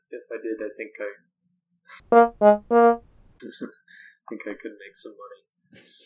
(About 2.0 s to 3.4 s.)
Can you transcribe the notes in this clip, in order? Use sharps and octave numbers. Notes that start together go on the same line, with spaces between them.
A#3
G#3
A#3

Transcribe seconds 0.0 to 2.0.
If I did, I think I